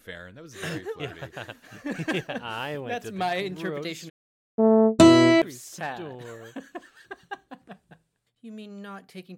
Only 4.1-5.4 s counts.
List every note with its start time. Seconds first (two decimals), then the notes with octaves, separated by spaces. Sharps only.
4.58 A3
5.00 B2 E4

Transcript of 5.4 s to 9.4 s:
of sad. store. You mean not taking